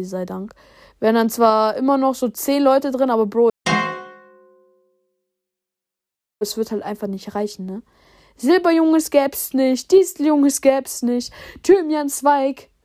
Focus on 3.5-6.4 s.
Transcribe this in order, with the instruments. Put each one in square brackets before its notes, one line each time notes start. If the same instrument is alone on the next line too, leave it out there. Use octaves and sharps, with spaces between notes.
[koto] F#4 C5